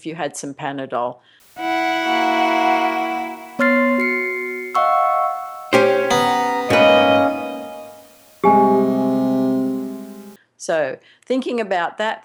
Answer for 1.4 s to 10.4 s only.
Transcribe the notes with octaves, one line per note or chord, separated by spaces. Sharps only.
E4 F#5
A#3 F#4
B3 C#5 C6 F6 A6 C7
F#4 C7 C#7
D#5 F5 F#5 C#6 E6
C#4 G4 C5
B3 A#5
G#2 A#3 C#4 B4 D#5
C3 G3 G#3 G4 G#5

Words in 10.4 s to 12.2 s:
So thinking about that